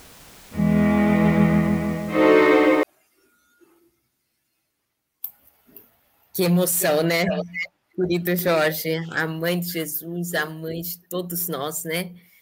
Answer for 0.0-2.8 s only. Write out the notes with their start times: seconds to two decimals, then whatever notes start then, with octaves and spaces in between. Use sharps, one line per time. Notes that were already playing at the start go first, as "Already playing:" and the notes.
0.54 E2 E3 G#3
2.10 D4 D#4 F#4 A4 C5